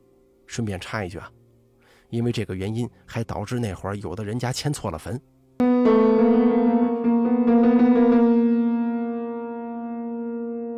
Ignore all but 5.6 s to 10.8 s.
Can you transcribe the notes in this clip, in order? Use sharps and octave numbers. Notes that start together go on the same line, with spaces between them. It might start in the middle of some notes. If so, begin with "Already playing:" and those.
Already playing: B3
A3
A#3
B3
A#3
A#3
A#3
A#3
B3
A#3
B3
B3
A#3
A#3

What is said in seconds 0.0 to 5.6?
顺便插一句啊。因为这个原因，还导致那会儿有的人家迁错了坟，